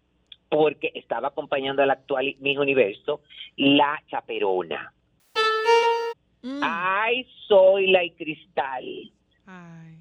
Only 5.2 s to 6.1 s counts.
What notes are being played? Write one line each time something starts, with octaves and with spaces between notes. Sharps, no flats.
A4
A#4